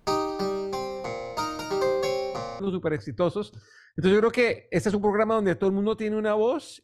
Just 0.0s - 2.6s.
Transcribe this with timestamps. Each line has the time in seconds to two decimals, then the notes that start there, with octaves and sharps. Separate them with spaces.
0.07 D#4 G4
0.39 G3
0.73 C4
1.05 A#2
1.37 D#4 A#4
1.59 A#4
1.71 G3
1.81 C5
2.03 C4 C#5
2.35 A#2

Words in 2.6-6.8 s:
los super exitosos. Entonces yo creo que este es un programa donde todo el mundo tiene una voz